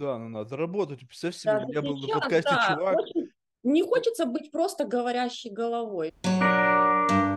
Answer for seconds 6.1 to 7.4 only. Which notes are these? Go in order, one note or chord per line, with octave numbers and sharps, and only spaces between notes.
F#3 C#5
D4 A#4
G2